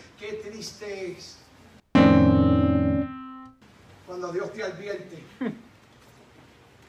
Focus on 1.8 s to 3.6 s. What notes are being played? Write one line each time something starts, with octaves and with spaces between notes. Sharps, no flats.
F2 A2 D#3 C4 C#4 D5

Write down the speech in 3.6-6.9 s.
cuando Dios te advierte.